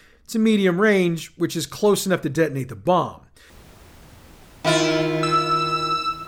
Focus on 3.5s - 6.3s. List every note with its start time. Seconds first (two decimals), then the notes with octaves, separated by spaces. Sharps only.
4.64 D#3 E4 F4
5.23 E6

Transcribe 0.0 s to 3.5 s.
it's a medium range, which is close enough to detonate the bomb.